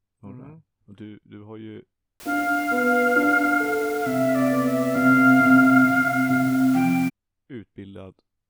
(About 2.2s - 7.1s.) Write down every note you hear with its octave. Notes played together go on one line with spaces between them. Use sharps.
D4 F5
B3
D4
A4
F5
C3 E5
D5
B3
E5
C3 F5
C3
C3
C3
F3 G5